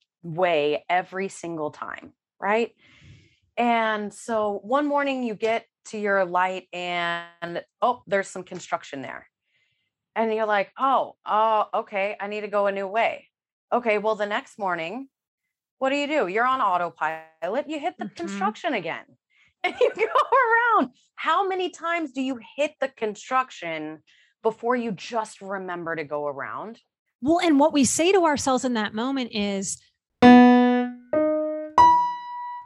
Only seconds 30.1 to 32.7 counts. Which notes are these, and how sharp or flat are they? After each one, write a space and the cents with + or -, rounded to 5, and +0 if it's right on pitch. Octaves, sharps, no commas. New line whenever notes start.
B3 -5
D#4 -20
B5 -30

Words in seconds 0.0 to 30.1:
way every single time, right? And so one morning you get to your light and oh, there's some construction there. And you're like, oh, oh, okay, I need to go a new way. Okay, well, the next morning, what do you do? You're on autopilot, you hit the mm-hmm. construction again and you go around. How many times do you hit the construction before you just remember to go around? Well, and what we say to ourselves in that moment is,